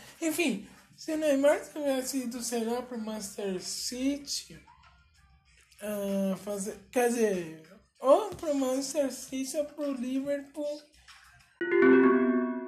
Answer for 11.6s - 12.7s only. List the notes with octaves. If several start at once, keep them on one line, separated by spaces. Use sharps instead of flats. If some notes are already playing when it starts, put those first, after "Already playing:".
F4
G4
C4
F#4
B3